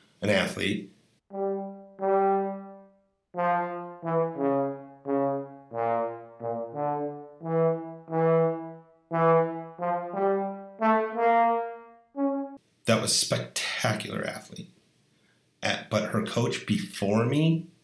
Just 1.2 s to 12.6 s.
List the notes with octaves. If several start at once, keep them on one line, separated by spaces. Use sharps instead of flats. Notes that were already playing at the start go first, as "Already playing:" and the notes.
G3
G3
F3
E3
C#3
C#3
A#2
A#2
D3
E3
E3
E3
F3
G3
A3
A#3
C#4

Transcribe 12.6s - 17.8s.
that was spectacular athlete. At, but her coach before me